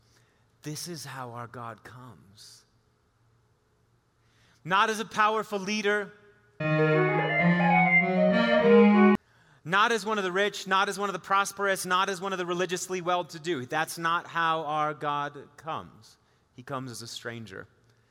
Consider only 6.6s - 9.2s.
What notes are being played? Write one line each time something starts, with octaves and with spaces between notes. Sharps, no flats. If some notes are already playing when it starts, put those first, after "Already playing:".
Already playing: D#3
A#4
F#4
G#4
D5
F5
F3 D5
D5
G#5
F#5
F5
F#3
D#5
A#3 D5
D5
D#5
G#3 A#4
G#4
F#4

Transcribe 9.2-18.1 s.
not as one of the rich, not as one of the prosperous, not as one of the religiously well to do. That's not how our God comes. He comes as a stranger,